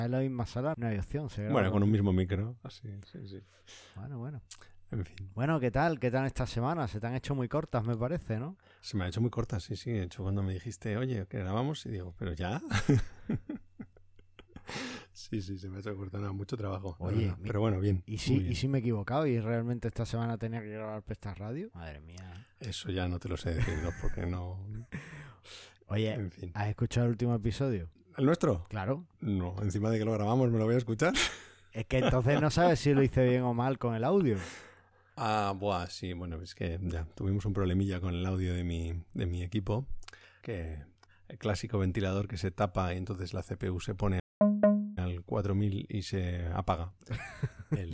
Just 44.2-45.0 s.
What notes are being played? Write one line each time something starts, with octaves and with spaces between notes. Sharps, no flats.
G#3
G#3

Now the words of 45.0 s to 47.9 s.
al 4000 y se apaga el